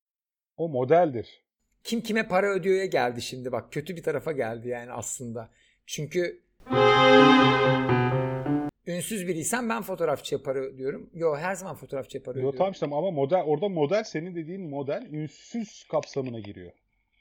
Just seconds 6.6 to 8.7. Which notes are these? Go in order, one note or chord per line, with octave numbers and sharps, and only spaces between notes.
B2 C4 G#4 C5
C3
D3
C3
C3
B2
C3
D3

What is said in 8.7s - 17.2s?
ünsüz biriysen ben fotoğrafçıya para ödüyorum. Yo her zaman fotoğrafçıya para Yo, ödüyorum. Tamam işte ama model orada model senin dediğin model ünsüz kapsamına giriyor.